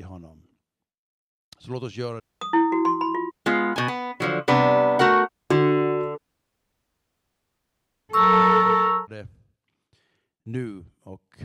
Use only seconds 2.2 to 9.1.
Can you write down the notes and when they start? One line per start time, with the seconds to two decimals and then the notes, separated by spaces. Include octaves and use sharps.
2.41 D#6
2.53 E4
2.72 F#4
2.85 C6
3.01 B5
3.15 F4
3.46 G#3 B3 F4
3.76 B2 G#5
3.88 B3
4.20 D3 F3 F#3
4.48 C3 G3 B3 D4
4.99 A3 F#4 A#4 F#5
5.50 D3 F#4
8.13 F#3 A4 A#4 C#6 E6